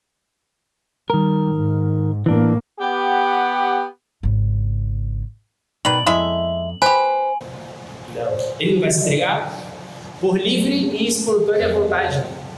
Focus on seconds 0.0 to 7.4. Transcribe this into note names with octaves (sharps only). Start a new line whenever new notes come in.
D#3 G3 A#4
G#2
A2 E3 A#3 D4
B3 G4 F#5
G#1 C#3
B2 D#3 B4 D5 F#7
F2 G#3 E4 E5
G4 B4 C5 G#5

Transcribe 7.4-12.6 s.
Não. Ele não vai se entregar? Por livre e espontânea vontade.